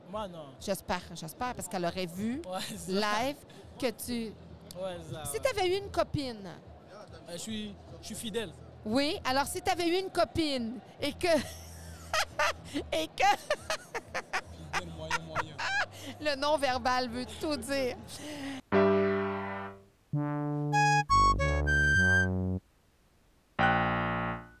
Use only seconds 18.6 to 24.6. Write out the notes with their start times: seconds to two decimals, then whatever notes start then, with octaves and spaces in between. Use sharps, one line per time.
18.72 G2 G3 G4 E5
20.13 D3
20.73 G#5
21.10 G1 C#6
21.39 D2 C#5
21.66 G6
21.95 F#2
23.59 A#1 G5 F#6